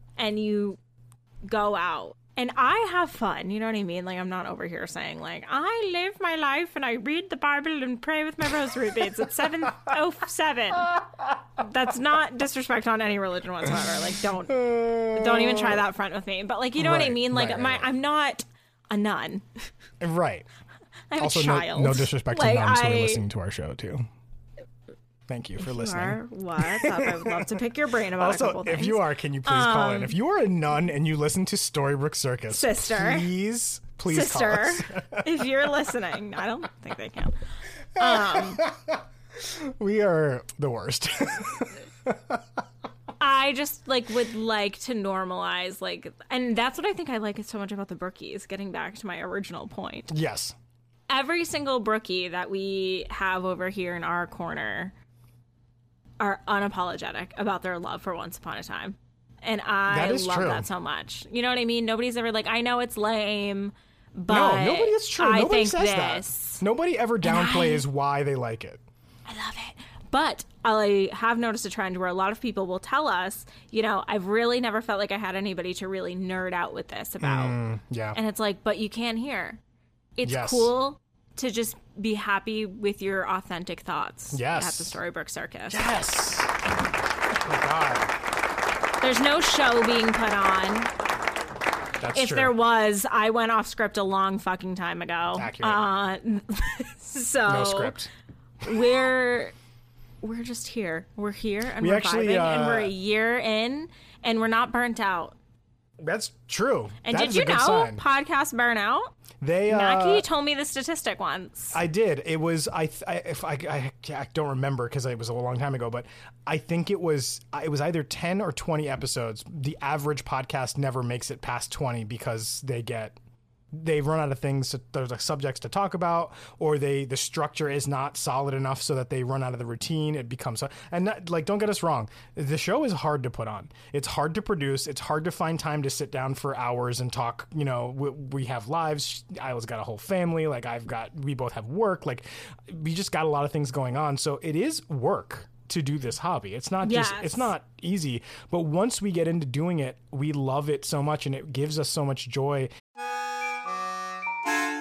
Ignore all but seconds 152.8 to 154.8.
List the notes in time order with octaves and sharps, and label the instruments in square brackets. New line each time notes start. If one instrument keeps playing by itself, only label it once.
[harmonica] B3 G#5
[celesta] D7
[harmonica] F#3 [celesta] D6
[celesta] A#5 D7
[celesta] D4 A5 G#6 [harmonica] F4 F#4 A4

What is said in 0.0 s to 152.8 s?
and you go out. And I have fun, you know what I mean? Like I'm not over here saying like I live my life and I read the Bible and pray with my rosary beads at seven oh seven. That's not disrespect on any religion whatsoever. Like don't don't even try that front with me. But like you know what I mean? Like right, my right. I'm not a nun. right. I'm also a no, child. no disrespect like, to nuns who are listening to our show too. Thank you for You listening. are what's up? I would love to pick your brain about Also, if things. you are, can you please call in? Um, if you are a nun and you listen to Storybrooke Circus, Sister. please, please call sister, if you're listening, I don't think they can. Um, we are the worst. I just like would like to normalize like, and that's what I think I like so much about the brookies. Getting back to my original point, yes. every single brookie that we have over here in our corner are unapologetic about their love for Once Upon a Time. And I That is love true. that so much. You know what I mean? Nobody's ever like, I know it's lame, but No, nobody. It's true. I nobody think says this. that. Nobody ever downplays why they like it. I love it. But I have noticed a trend where a lot of people will tell us, you know, I've really never felt like I had anybody to really nerd out with this about. Mm, yeah. And it's like, but you can hear. It's Yes. cool to just be happy with your authentic thoughts Yes. at the Storybrooke Circus. yes. Oh my God. There's no show being put on. That's true. If true. there was, I went off script a long fucking time ago. Accurate. Uh, so no script. we're we're just here. We're here and We we are actually, vibing, uh, and we're a year in, and we're not burnt out. That's true. And That did you know sign. podcast burnout? They uh, Mackie told me the statistic once. I did. It was I. th- I if I, I, I don't remember because it was a long time ago, but I think it was it was either ten or twenty episodes. The average podcast never makes it past twenty because they get they run out of things. To, there's like subjects to talk about, or they the structure is not solid enough so that they run out of the routine. It becomes and like don't get us wrong, the show is hard to put on. It's hard to produce. It's hard to find time to sit down for hours and talk. You know, we, we have lives. Isla's got a whole family. Like I've got, we both have work. Like we just got a lot of things going on. So it is work to do this hobby. It's not just it's not easy, but once we get into doing it, we love it so much and it gives us so much joy.